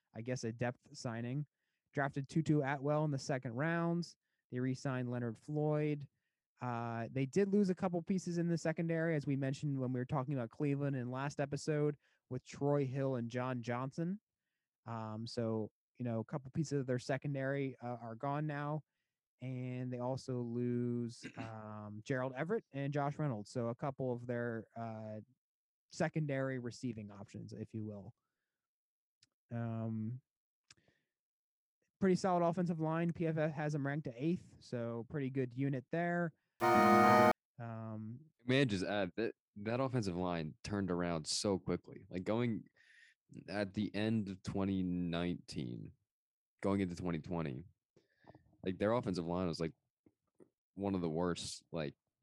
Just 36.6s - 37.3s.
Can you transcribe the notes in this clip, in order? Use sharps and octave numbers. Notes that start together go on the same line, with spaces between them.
A#2 F4 A#4 D#5 F#5
G#2
A#2
B2
A#2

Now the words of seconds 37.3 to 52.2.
Um, Man, just add that that offensive line turned around so quickly. Like going at the end of 2019, going into 2020, like their offensive line was like one of the worst. Like,